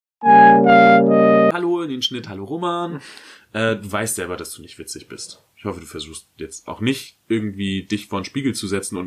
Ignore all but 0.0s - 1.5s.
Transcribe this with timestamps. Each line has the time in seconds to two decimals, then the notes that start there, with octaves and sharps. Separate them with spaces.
0.24 C#3 G3 A#3 C#4 G#5
0.67 F5
1.10 D#5